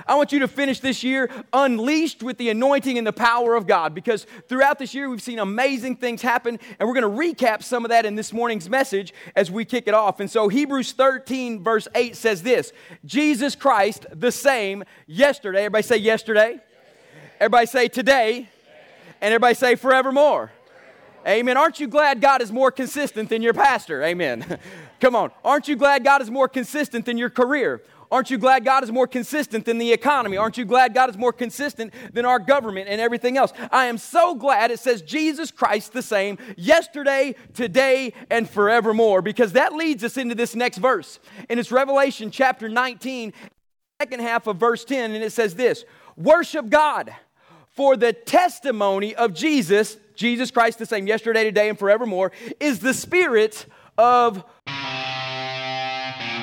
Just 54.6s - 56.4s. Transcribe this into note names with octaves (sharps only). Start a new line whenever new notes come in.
C#3
C3
A#2